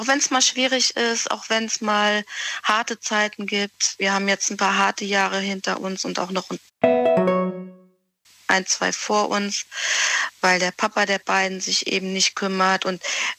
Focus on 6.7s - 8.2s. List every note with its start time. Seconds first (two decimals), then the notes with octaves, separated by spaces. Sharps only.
6.84 B3 E5
7.05 E5
7.17 F#3
7.27 C#5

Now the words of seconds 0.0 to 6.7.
Auch wenn es mal schwierig ist, auch wenn es mal harte Zeiten gibt. Wir haben jetzt ein paar harte Jahre hinter uns und auch noch